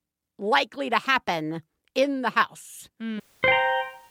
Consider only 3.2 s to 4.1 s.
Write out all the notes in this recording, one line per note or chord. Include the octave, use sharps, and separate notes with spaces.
C5 G5 A#5